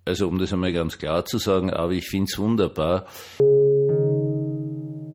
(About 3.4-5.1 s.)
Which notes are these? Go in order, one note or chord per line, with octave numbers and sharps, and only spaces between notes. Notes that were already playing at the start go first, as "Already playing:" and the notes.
Already playing: C#3
D#3